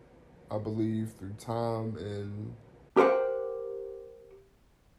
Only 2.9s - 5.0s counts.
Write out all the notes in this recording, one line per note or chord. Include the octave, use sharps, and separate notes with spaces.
G4 A#4 C5 F#5 G5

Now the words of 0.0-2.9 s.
I believe through time and